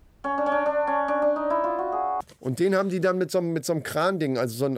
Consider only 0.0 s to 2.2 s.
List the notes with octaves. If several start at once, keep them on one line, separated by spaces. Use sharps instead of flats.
C#4
D4
C#4
D4
D4
C#4
D4
D4
D#4
E4
F4
F#4
G#4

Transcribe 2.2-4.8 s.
Und den haben die dann mit so, einem- mit so einem Kranding, also so einem